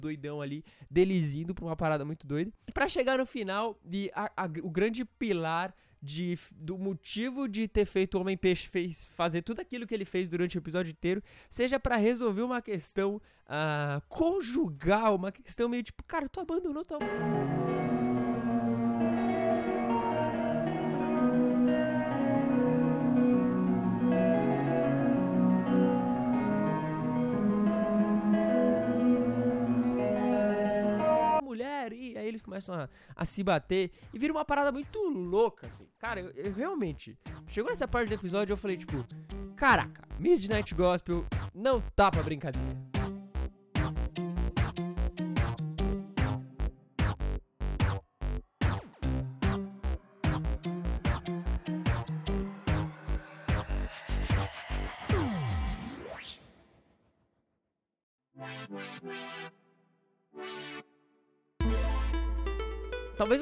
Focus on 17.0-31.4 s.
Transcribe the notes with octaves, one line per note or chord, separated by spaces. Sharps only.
A#3 G#4
E3
C#3 F#4
E3
A#3 F#4
B2
B2
A#3
A#3
A#2
A#3
A#2
A#3 E4
E4
A#3 F#4
F#4
A#3 E4
A#3 F#4
A#3 F#4
A#2
A#4
A#2
D#4
A#3
A#3 E4
D#3
D#3 F#4
A#3
C#4
D#3 D#4
B3
B3
B3
B2 D#4
B2
D#4
B2
C#4
B2
D#3
B3
D#3
D#3
B2
B3
F#3
B2
A#2
F#3
B3
B3 E4
C#3 G#4
C#3 F#4
B3 E4
C#3 C#4
B2
F#3
B2
F#3
B3 C#4
B2
B2
B2
G#3 D#4
D#3
D#3
D#3
B2
B3
G#3
G#3
G#3 E4
G#3
G#3
G#3
G#3 E4
B3
A#2
B3
B3
A#2
B3
A#2
B2
B3
G#3
B3
G#3
G#3
G#3
A#2
A#3 D#4
A#3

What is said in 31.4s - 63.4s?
mulher, e aí eles começam a, a se bater, e vira uma parada muito louca, assim. Cara, eu, eu realmente, chegou nessa parte do episódio, eu falei, tipo, caraca, Midnight Gospel não tá pra brincadeira. Talvez